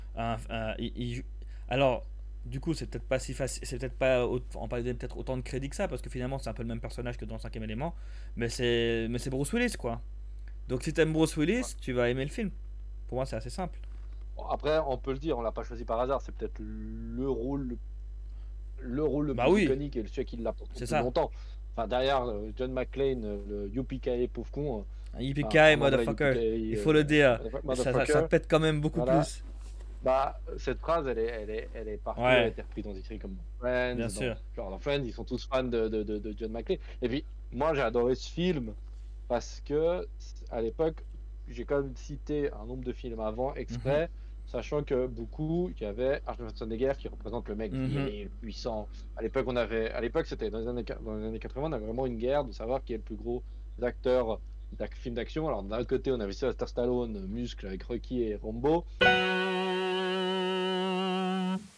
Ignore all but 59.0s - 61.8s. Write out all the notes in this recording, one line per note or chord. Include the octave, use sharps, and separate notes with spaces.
F#3 B4 F#5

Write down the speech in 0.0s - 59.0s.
Un, un- il- il- alors, du coup, c'est peut-être pas si facile. C'est peut-être pas. On parlait peut-être autant de crédit que ça, parce que finalement, c'est un peu le même personnage que dans le cinquième élément. Mais c'est mais c'est Bruce Willis, quoi. Donc, si t'aimes Bruce Willis, tu vas aimer le film. Pour moi, c'est assez simple. Après, on peut le dire, on l'a pas choisi par hasard. C'est peut-être le rôle, le, le rôle le Bah plus oui. iconique et celui qui l'a ça. longtemps. Enfin, derrière euh, John McClane, euh, le Yuppie pauvre con. Un yippee enfin, motherfucker. yippee-ki-yay, Il euh, faut le dire. Ça, ça- pète quand même beaucoup Voilà. plus. Bah, cette phrase, elle est, elle est, elle est partout. Ouais. Elle a été reprise dans des séries comme Friends. Bien dans- sûr. Genre dans Friends, ils sont tous fans de, de, de, de John McClane. Et puis, moi, j'ai adoré ce film parce que, à l'époque, j'ai quand même cité un nombre de films avant exprès, Mhm. Sachant que beaucoup, il y avait Arnold Schwarzenegger qui représente le mec qui Mhm. est le puissant. À l'époque, on avait, à l'époque, c'était dans les années, dans les années 80, on avait vraiment une guerre de savoir qui est le plus gros acteur film d'action. Alors d'un côté, on avait Sylvester Stallone, muscle avec Rocky et Rambo,